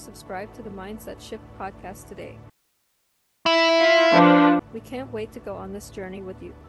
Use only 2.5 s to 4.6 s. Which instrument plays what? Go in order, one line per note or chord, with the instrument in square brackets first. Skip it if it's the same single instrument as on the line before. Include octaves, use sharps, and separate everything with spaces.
[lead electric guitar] E4
[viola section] F4
F3 D4 B4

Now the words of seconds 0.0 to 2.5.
subscribe to the Mindset Shift podcast today.